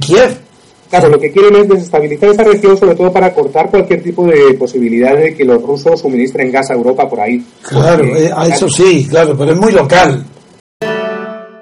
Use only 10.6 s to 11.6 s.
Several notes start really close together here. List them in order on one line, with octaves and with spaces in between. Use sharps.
A3 G3 F#3